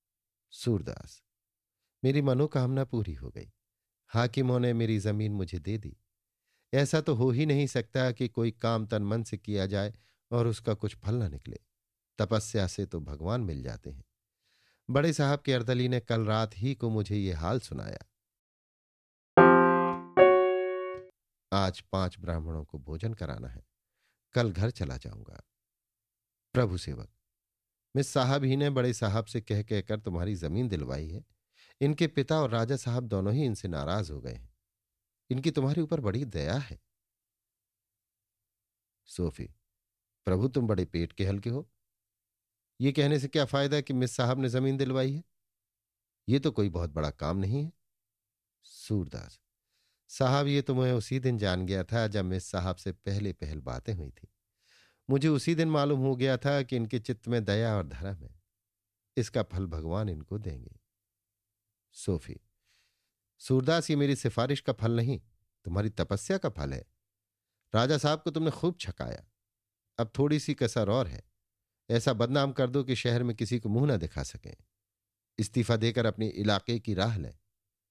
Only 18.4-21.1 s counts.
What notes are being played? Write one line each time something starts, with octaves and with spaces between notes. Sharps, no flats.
F3 C4 G4
F#4 C#5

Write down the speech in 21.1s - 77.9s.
आज पाँच ब्राह्मणों को भोजन कराना है। कल घर चला जाऊँगा। प्रभु सेवक, मिस साहब ही ने बड़े साहब से कह कहकर तुम्हारी ज़मीन दिलवाई है। इनके पिता और राजा साहब दोनों ही इनसे नाराज़ हो गए हैं। इनकी तुम्हारे ऊपर बड़ी दया है। सोफी, प्रभु तुम बड़े पेट के हल्के हो। ये कहने से क्या फ़ायदा कि मिस साहब ने ज़मीन दिलवाई है? ये तो कोई बहुत बड़ा काम नहीं है। सूरदास, साहब, ये तो मैं उसी दिन जान गया था जब मिस साहब से पहले पहल बातें हुई थी। मुझे उसी दिन मालूम हो गया था कि इनके चित्त में दया और धर्म है। इसका फल भगवान इनको देंगे। सोफी, सूरदास, ये मेरी सिफारिश का फल नहीं, तुम्हारी तपस्या का फल है। राजा साहब को तुमने खूब छकाया। अब थोड़ी सी कसर और है। ऐसा बदनाम कर दो कि शहर में किसी को मुँह ना दिखा सकें। इस्तीफा देकर अपने इलाके की राह लें।